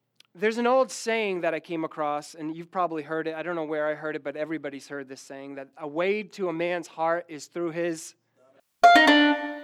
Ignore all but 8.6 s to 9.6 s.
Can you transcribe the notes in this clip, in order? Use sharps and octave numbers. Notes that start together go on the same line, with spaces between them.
F5
D#4
D4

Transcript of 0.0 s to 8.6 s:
there's an old saying that I came across, and you've probably heard it. I don't know where I heard it, but everybody's heard this saying that a way to a man's heart is through his